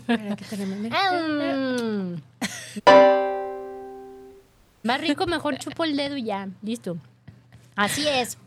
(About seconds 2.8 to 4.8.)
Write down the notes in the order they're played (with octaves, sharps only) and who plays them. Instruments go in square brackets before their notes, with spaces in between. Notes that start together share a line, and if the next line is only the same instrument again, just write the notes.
[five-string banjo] C4 G4 D5 B5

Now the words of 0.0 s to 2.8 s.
Mira. Mm.